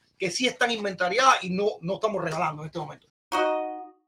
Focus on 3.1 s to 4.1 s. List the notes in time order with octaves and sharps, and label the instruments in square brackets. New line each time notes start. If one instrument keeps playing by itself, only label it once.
[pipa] D#4 F#4 D#5